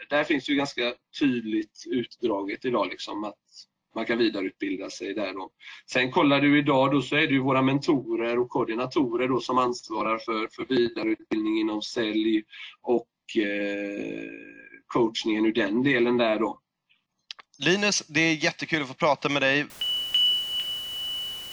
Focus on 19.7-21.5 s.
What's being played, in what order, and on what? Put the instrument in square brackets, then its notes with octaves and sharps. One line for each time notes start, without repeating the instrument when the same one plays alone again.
[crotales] F#7
F#7
F#7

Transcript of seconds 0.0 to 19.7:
Där finns ju ganska tydligt utdraget idag liksom att man kan vidareutbilda sig där då. Sen kollar du idag då så är det ju våra mentorer och koordinatorer då som ansvarar för, för vidareutbildning inom sälj och eh, coachningen ur den delen där då. Linus, det är jättekul att få prata med dig.